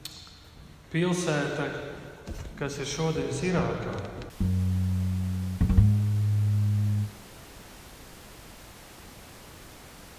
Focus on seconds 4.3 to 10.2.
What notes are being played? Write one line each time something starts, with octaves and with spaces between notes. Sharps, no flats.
F#2
F2
F#2
G#2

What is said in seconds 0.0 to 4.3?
pilsēta, kas ir šodienas Irākā.